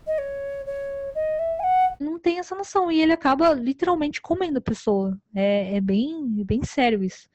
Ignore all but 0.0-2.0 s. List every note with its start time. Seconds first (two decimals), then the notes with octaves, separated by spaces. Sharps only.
0.07 D#5
0.18 C#5
0.66 C#5
1.15 D#5
1.39 E5
1.59 G#5
1.63 F#5